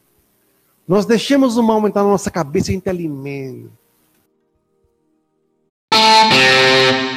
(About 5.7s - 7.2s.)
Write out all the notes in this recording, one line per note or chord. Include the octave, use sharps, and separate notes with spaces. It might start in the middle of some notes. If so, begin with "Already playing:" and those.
A3 A4
C3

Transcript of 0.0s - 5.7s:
Nós deixamos o mal entrar na nossa cabeça e a gente alimenta.